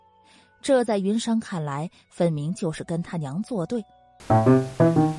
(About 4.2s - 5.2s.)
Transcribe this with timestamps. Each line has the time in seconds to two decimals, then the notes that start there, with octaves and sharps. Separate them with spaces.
4.30 A2
4.46 C3
4.80 E3
4.96 D#3